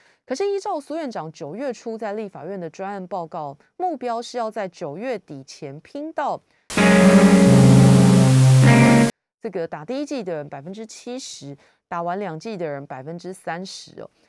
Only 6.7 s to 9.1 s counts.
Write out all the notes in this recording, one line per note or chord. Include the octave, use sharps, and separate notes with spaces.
F#2 G#3 C#4
G3
C3
C#2 A#3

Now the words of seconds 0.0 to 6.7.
可是依照苏院长九月初在立法院的专案报告，目标是要在九月底前拼到